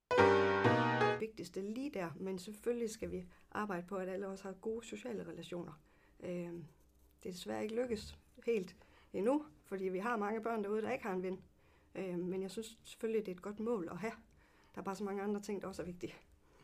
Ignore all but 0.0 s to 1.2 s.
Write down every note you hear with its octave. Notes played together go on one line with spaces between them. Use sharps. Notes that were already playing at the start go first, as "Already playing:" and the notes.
B4
G2 G3 C#4 G4 A#4
B2 A#3 D#4
G#4